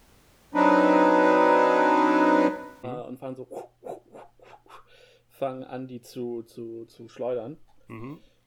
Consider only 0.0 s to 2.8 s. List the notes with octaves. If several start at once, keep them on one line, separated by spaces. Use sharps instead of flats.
F#3 C4 D4 D#4 B4